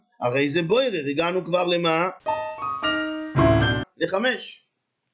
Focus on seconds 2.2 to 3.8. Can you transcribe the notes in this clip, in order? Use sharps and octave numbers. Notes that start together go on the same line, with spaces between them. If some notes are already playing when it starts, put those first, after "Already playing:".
D#5 A5
C#6 D#6
D#4 D6 F6 A#6 F7
D1 A1 D2 E4 C6
B1 D4 G6 G7